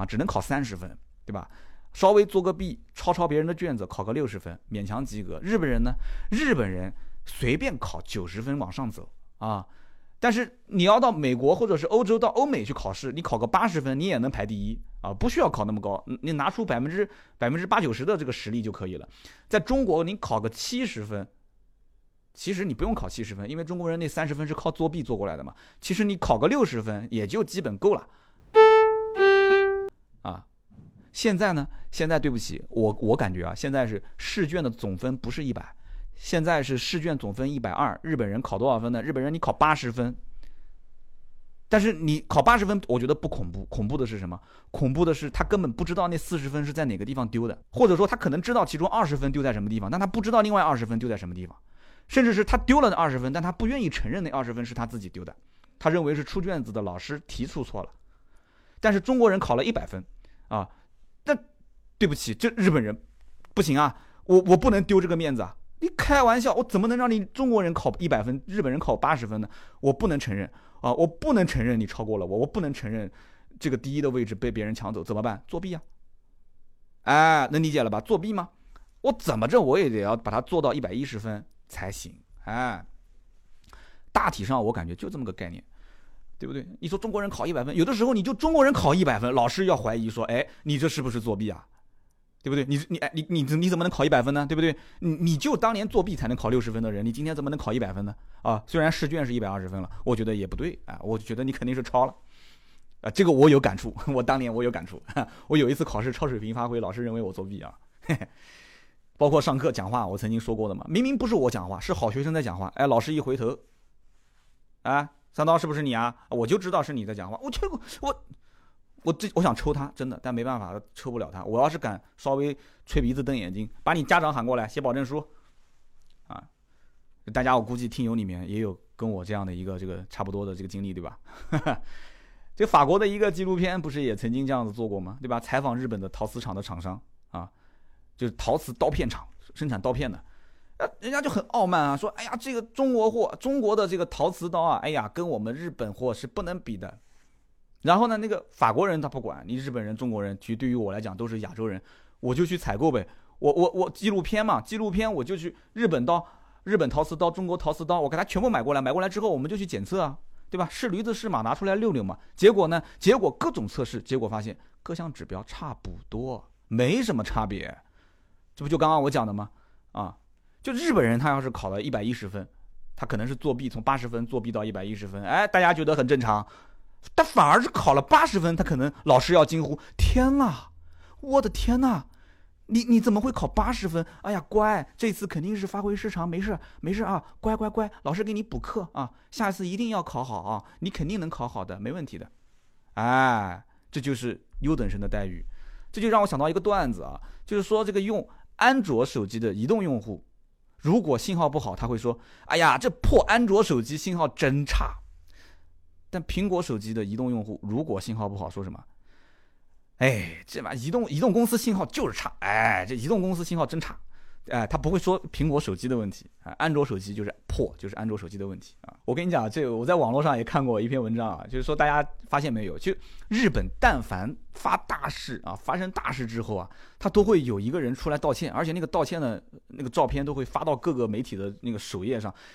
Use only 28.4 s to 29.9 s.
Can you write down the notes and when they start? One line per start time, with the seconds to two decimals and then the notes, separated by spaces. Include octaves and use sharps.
28.55 A4
29.17 G4